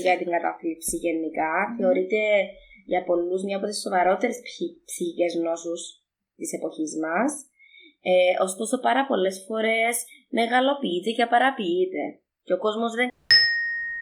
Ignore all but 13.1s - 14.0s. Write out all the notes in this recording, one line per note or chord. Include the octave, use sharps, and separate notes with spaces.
A#6